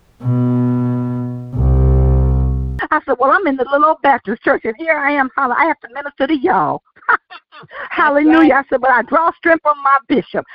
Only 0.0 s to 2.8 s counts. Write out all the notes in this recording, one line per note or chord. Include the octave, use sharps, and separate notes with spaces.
B2
C2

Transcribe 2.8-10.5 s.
I said, Well, I'm in the little old Baptist church, and here I am. Holla, I have to minister to y'all. Hallelujah. I said, But I draw strength from my bishop.